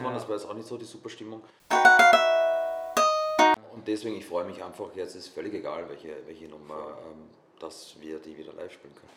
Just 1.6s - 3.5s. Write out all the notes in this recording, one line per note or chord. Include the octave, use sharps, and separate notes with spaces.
D#4 F#4 B4 G5
F#5
F5
E5
D#5
D#4 F#4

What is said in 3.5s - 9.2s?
Und deswegen, ich freue mich einfach, jetzt ist völlig egal, welche, welche Nummer, ähm, dass wir die wieder live spielen können.